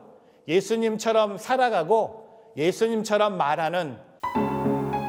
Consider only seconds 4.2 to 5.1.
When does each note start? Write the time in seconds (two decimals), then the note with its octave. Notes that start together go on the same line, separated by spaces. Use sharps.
4.23 B5
4.35 D2 C#3 G#3 C#4 A5
4.64 D2 C#3 G#3 C#4
4.93 G#5